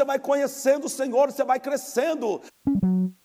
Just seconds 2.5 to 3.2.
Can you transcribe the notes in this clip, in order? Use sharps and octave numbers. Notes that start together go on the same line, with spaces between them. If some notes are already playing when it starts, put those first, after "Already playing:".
C#4
G3
F#3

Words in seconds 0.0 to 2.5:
vai conhecendo o Senhor, você vai crescendo.